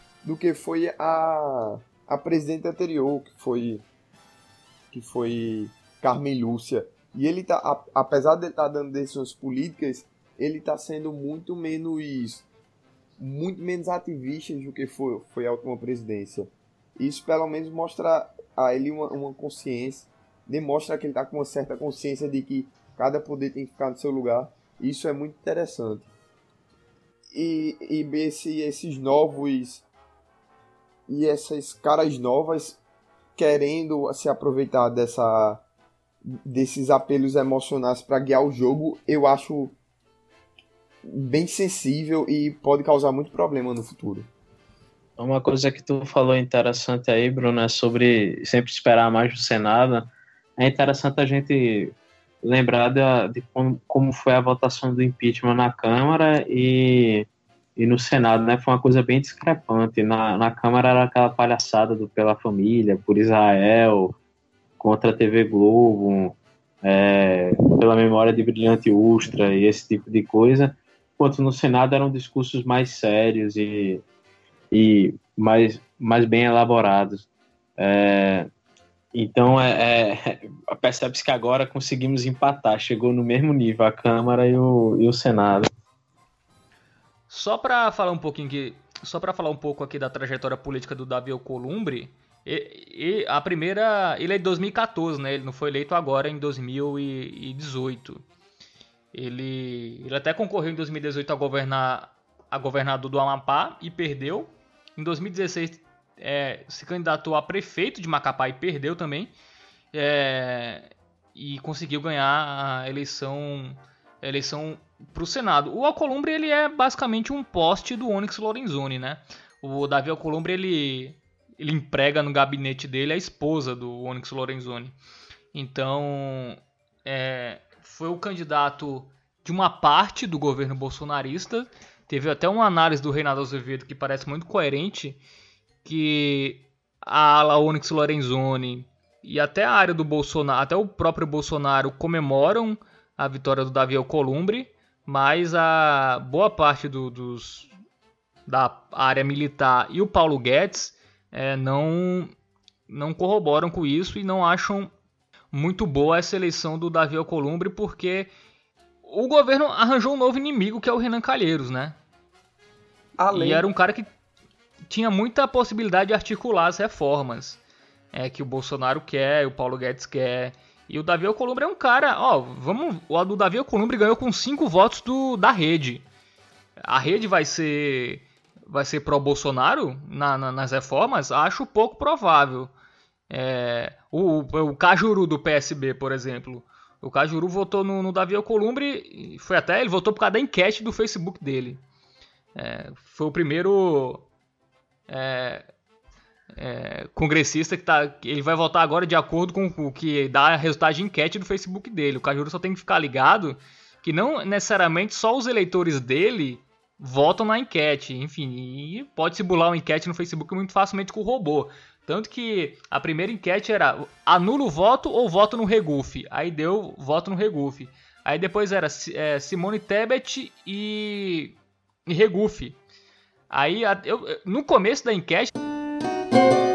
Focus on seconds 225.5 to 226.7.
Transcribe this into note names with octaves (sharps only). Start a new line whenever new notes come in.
D4
D#4 F#4
C4 E4 F#4 A#4 C5 F#5
F#4 D5 D#5